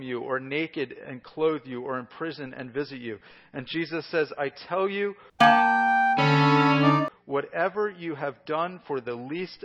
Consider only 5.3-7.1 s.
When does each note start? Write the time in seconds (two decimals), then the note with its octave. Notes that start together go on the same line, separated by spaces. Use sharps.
5.40 A#3 G5 A5
6.18 D3 C#4 A4 B5
6.82 D#4 D5